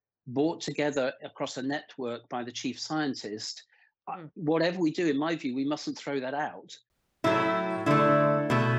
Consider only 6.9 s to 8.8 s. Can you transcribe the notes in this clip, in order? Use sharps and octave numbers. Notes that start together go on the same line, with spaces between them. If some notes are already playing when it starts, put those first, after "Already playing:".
A2 F#3 A3 E4
D3 A3 E4
B2 A3